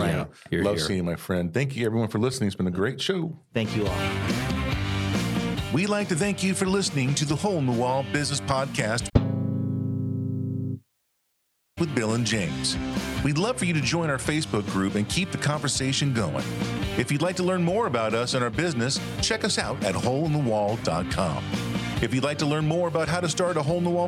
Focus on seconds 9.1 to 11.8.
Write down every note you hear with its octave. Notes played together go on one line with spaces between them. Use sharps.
G#2 C3 E3 F#3